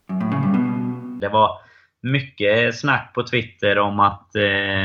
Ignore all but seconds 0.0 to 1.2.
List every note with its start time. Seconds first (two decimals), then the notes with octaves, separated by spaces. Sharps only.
0.09 F#2
0.20 A2
0.32 C#3
0.43 G2
0.54 B2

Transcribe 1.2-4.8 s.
Det var mycket snack på Twitter om att